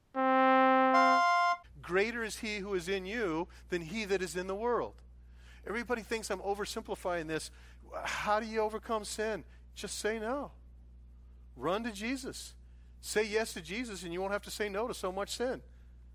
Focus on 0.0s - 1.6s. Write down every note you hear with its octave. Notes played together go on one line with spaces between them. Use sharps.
C4
F5 C6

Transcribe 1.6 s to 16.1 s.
Greater is he who is in you than he that is in the world. Everybody thinks I'm oversimplifying this. How do you overcome sin? Just say no. Run to Jesus. Say yes to Jesus, and you won't have to say no to so much sin.